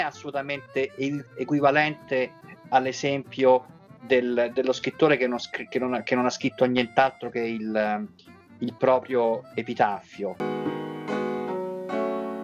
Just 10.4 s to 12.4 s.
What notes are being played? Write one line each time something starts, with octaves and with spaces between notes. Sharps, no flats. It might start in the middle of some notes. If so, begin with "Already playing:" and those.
Already playing: D#3 G#3 B3 F#4
D#3
G#3 B3 F#4
F#3
A3 C#4 F#4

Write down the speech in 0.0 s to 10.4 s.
assolutamente e- equivalente all'esempio del- dello scrittore che non, scri- che non ha, che non ha scritto nient'altro che il, il proprio epitaffio.